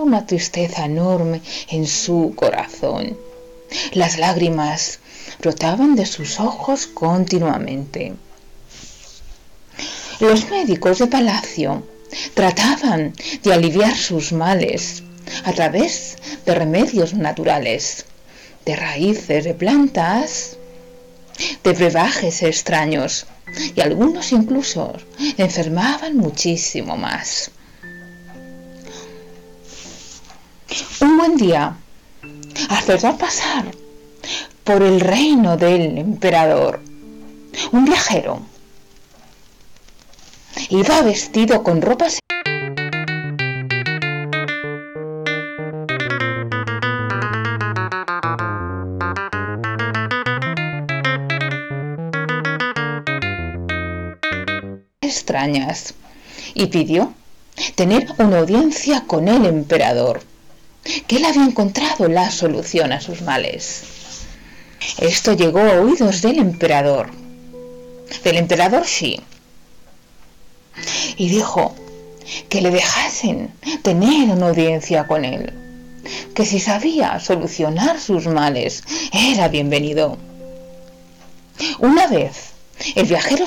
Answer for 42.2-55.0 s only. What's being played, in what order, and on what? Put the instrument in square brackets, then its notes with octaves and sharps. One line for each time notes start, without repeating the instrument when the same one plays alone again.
[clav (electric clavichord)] F4
[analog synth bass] D3 [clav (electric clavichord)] G4
[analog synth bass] C#3
[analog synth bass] D3 [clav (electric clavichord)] F#4
[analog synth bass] D#3 [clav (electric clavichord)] F4
[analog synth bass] D#3 [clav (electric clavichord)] F#4
[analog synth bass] D3
[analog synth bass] C3 [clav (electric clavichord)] G4
[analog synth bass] C3
[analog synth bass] B2 [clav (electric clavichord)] G4
[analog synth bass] D#3 [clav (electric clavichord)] F#4
[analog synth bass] D3 [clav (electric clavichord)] F4
[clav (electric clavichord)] D#4
D4
[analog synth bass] D3
D#3
[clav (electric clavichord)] D4
[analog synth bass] D#3
D#3
[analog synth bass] C3 [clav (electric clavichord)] D#4
[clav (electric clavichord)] D4
[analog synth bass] B2 [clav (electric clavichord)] C#4
[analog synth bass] A#2 [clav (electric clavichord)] C4
[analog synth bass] A#2
[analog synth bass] A2 [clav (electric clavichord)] B3
[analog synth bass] A2 [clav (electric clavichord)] A#3
[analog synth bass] A#2 [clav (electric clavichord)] B3
[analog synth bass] A2
[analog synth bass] A#2 [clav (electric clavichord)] G3
[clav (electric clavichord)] G#3
[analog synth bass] A2 [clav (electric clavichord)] A3
[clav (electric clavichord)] A#3
G#3
F#3
F#3
F3
[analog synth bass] A#2 [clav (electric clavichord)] E3
[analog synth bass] A2 [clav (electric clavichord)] F3
[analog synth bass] G#2
F2
F#2
[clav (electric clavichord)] F3
G3
[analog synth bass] G2 [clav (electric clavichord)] G#3
[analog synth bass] G#2
A#2
[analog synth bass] A2 [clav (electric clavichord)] A3
[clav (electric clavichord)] A#3
A3
B3
[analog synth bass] B2 [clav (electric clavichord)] B3
[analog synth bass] C3
[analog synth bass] E3 [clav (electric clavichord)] C4
[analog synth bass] D#3 [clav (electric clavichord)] F4
[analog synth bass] D3
[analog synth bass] C#3 [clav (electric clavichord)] E4
[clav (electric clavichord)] C4
E4
D#4
D4
[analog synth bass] C#3
D3
E3
[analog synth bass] D#3 [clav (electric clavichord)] C#4
[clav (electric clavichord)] B3
C#4
B3
[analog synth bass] D3 [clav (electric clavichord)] A#3
[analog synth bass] C#3 [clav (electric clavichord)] D#4
[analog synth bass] G2 [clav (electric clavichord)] F4
[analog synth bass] E2
F2
[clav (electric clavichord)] D#4
D#4
[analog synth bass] F#2 [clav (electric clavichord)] D4
[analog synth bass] G2 [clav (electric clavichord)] D#4
[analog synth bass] G2